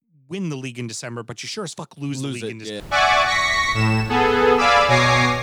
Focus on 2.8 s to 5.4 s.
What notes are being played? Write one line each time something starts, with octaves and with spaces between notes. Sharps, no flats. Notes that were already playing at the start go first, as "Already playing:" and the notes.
D5 E5 F#5 G#5 C#6 D6
C#6 A#6 B6 C#7
A2 E7
B3 G#4 A4
D5 F5 G#5 B5 D6 E6
B2 C#5 G#5 D6 A#6 C7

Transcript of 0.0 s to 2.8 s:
win the league in December, but you sure as fuck lose, Lose the league it, in December.